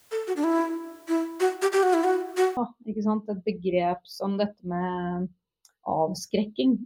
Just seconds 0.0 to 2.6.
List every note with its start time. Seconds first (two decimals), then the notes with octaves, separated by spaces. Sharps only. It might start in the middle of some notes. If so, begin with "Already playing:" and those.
0.11 A4
0.27 F#4
0.36 D4
0.44 E4
1.08 E4
1.40 F#4
1.62 G4
1.72 G4
1.83 F#4
1.94 E4
2.04 F#4
2.37 F#4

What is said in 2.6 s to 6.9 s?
da, ikke sant? Et begrep som dette med avskrekking.